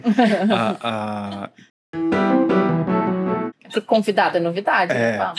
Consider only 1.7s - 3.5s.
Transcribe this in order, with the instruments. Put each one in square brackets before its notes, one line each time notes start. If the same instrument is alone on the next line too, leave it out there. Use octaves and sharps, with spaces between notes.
[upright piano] E3
G3 B3 E4 G4
[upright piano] E3 [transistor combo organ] C4
[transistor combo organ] F#3 [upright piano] G3 B3 E4 G4
[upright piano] E2 [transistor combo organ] E3
[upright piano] B2 A3 E4 A4 [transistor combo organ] F#3
[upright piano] E2 [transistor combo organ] F#3
[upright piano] B2 A3 E4 A4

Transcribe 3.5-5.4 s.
a... Convidado é novidade. É, né?